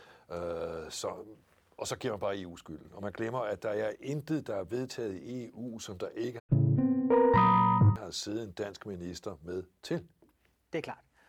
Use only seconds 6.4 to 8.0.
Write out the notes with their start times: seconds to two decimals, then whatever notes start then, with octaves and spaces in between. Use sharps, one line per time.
6.51 A2 C#3 E3
6.78 B3 C4
7.10 A#4 B4 A#5
7.34 A#2 F#3 A#5 B5 D#6
7.81 G#2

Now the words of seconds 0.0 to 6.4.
Øh, så, og så giver man bare EU skylden. Og man glemmer, at der er intet, der er vedtaget i EU, som der ikke